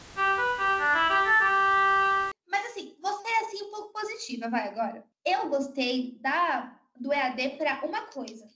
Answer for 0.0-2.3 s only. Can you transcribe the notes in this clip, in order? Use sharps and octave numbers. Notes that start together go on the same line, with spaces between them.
G4
B4
G4
D4
E4
G4
A4
G4